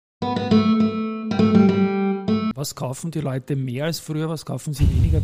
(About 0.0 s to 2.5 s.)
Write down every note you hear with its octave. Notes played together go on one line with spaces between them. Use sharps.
B3
B3
A3
A3
G3
A3
G3
G3
A3